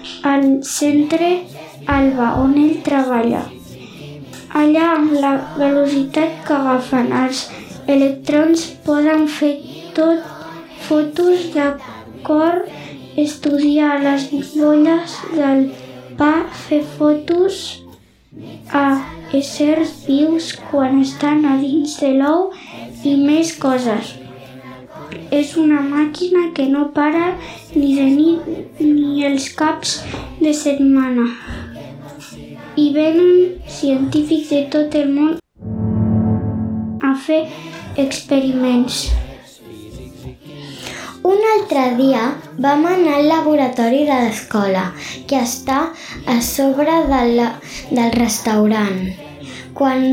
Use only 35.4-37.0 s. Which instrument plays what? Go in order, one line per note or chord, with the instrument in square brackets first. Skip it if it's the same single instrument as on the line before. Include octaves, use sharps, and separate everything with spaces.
[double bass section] G#1 F2 A2 D3 F#3 A3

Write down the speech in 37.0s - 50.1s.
a fer experiments. Un altre dia vam anar al laboratori de l'escola, que està a sobre de la, del restaurant. Quan